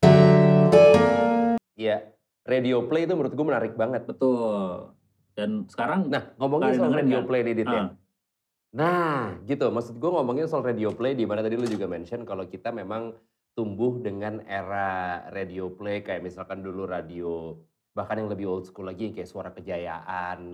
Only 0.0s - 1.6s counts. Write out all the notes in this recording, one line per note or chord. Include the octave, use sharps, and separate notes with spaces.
D3 F#3 G4 E5
A4 D5 G#5
A#3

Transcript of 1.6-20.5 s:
Iya. Radio play itu menurut gue menarik banget. betul dan sekarang Nah, ngomongin soal radio kan? play nih, Dit, ya. Ah. Nah, gitu. Maksud gue ngomongin soal radio play, di mana tadi lu juga mention kalau kita memang tumbuh dengan era radio play, kayak misalkan dulu radio, bahkan yang lebih old school lagi, kayak suara kejayaan.